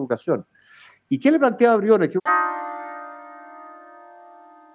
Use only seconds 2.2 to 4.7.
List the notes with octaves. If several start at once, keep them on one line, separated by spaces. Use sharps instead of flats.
D4 D#4 F4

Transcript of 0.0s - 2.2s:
Educación. ¿Y qué le planteaba Briones, que es